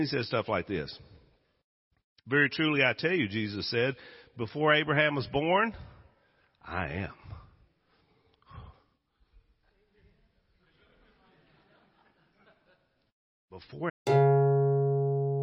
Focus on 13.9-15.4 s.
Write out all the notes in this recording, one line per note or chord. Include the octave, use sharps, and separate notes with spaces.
C#3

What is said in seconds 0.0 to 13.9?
he says stuff like this. Very truly I tell you, Jesus said, before Abraham was born, I am. Before